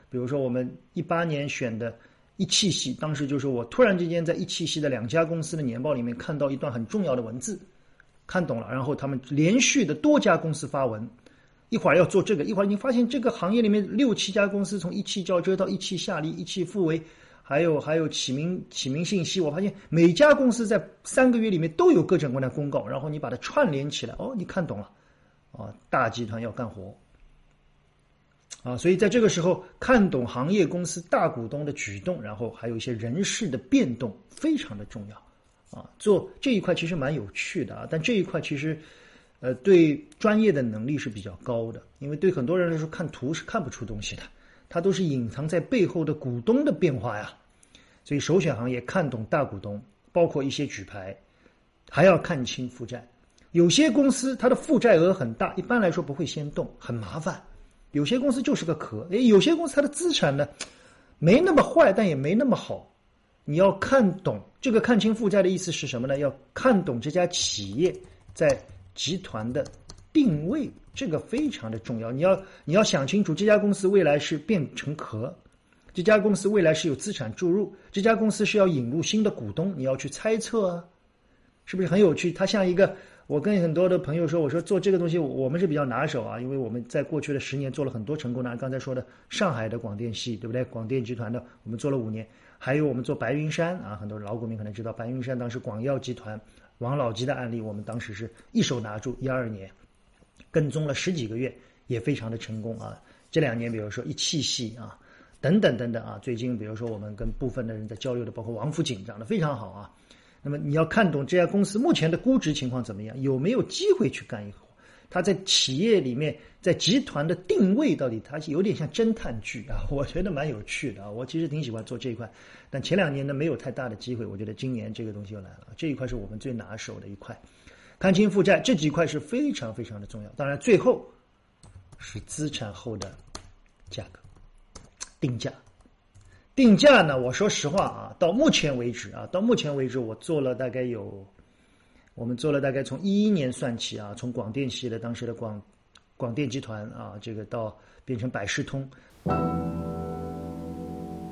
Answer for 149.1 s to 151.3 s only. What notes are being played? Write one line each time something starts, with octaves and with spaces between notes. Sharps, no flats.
F1 E2 F#5 E6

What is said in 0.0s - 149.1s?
比如说我们一八年选的一汽系，当时就是我突然之间在一汽系的两家公司的年报里面看到一段很重要的文字，看懂了，然后他们连续的多家公司发文，一会儿要做这个，一会儿你发现这个行业里面六七家公司，从一汽轿车到一汽夏利、一汽富维。还有还有起名起名信息，我发现每家公司在三个月里面都有各种各样的公告，然后你把它串联起来，哦，你看懂了，啊，大集团要干活，啊，所以在这个时候看懂行业公司大股东的举动，然后还有一些人事的变动，非常的重要，啊，做这一块其实蛮有趣的啊，但这一块其实，呃，对专业的能力是比较高的，因为对很多人来说看图是看不出东西的，它都是隐藏在背后的股东的变化呀。所以，首选行业看懂大股东，包括一些举牌，还要看清负债。有些公司它的负债额很大，一般来说不会先动，很麻烦。有些公司就是个壳。诶，有些公司它的资产呢，没那么坏，但也没那么好。你要看懂这个看清负债的意思是什么呢？要看懂这家企业在集团的定位，这个非常的重要。你要你要想清楚，这家公司未来是变成壳。这家公司未来是有资产注入，这家公司是要引入新的股东，你要去猜测啊，是不是很有趣？它像一个，我跟很多的朋友说，我说做这个东西，我们是比较拿手啊，因为我们在过去的十年做了很多成功的，刚才说的上海的广电系，对不对？广电集团的，我们做了五年，还有我们做白云山啊，很多老股民可能知道，白云山当时广药集团王老吉的案例，我们当时是一手拿住，一二年跟踪了十几个月，也非常的成功啊。这两年，比如说一汽系啊。等等等等啊！最近比如说我们跟部分的人在交流的，包括王府井长得非常好啊。那么你要看懂这家公司目前的估值情况怎么样，有没有机会去干一活？它在企业里面，在集团的定位到底，它有点像侦探剧啊， 我觉得蛮有趣的啊。我其实挺喜欢做这一块，但前两年呢没有太大的机会。我觉得今年这个东西又来了，这一块是我们最拿手的一块。看清负债这几块是非常非常的重要。当然最后是资产后的价格。定价。定价呢，我说实话啊，到目前为止啊，到目前为止我做了大概有，我们做了大概从一一年算起啊，从广电系的当时的广广电集团啊，这个到变成百视通，